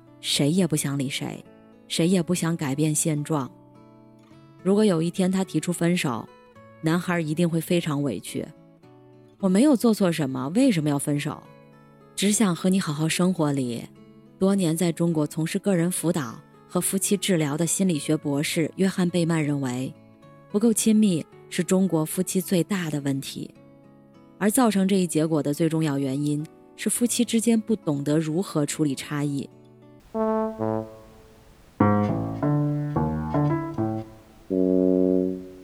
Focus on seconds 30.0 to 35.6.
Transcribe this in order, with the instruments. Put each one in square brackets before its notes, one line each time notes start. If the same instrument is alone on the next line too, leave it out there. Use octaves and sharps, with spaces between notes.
[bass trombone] A3
A2
[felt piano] G#2
A1
D3
D#2
D3
E4
A2
[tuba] F#2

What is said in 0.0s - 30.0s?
谁也不想理谁，谁也不想改变现状。如果有一天他提出分手，男孩一定会非常委屈。我没有做错什么，为什么要分手？只想和你好好生活里。多年在中国从事个人辅导和夫妻治疗的心理学博士约翰贝曼认为，不够亲密是中国夫妻最大的问题，而造成这一结果的最重要原因是夫妻之间不懂得如何处理差异。